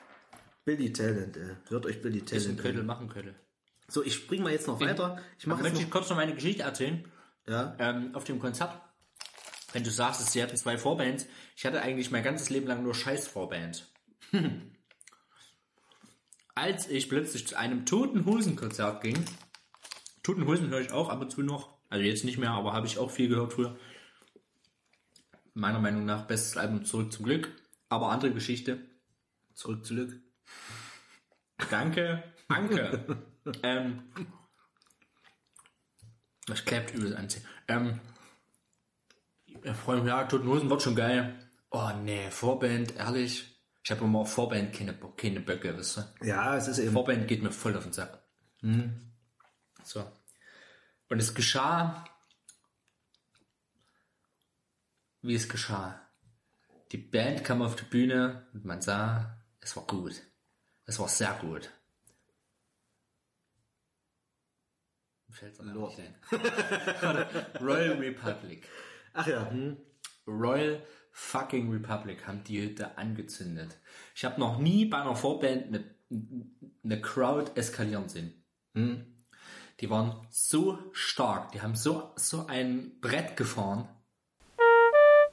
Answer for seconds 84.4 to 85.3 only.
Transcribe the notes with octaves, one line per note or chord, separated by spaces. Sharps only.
A#4
D5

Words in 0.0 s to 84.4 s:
Billy Talent, ey. Hört euch Billy Ist ein Talent Ködel, machen Ködel. So, ich spring mal jetzt noch weiter. Ich mache Möchte ich kurz noch meine Geschichte erzählen? noch, ja, ähm, auf dem Konzert, wenn du sagst, sie hatten zwei Vorbands, ich hatte eigentlich mein ganzes Leben lang nur scheiß Vorband. Als ich plötzlich zu einem Toten Hosen Konzert ging, Toten Hosen höre ich auch ab und zu noch, also jetzt nicht mehr, aber habe ich auch viel gehört früher. Meiner Meinung nach bestes Album Zurück zum Glück, aber andere Geschichte. zurück zu Glück. Danke, Anke. ähm, das klappt übel anziehen. Ähm, ja, Freunde, ja, Toten Hosen wird schon geil. Oh nee, Vorband, ehrlich. Ich habe immer auf Vorband keine, keine Böcke, wisst ihr. Ja, es ist eben. Vorband geht mir voll auf den Sack. So. Und es geschah, wie es geschah. Die Band kam auf die Bühne und man sah, es war gut. Es war sehr gut. Aber Lord. Royal Republic. Ach ja, hm. Royal fucking Republic haben die Hütte angezündet. Ich habe noch nie bei einer Vorband eine, eine Crowd eskalieren sehen. Die waren so stark, die haben so, so ein Brett gefahren.